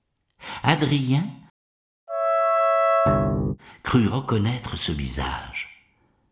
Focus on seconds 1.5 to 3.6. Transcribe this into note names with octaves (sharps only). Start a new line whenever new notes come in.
C#5 E5
G1 C2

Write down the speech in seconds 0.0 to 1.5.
Adrien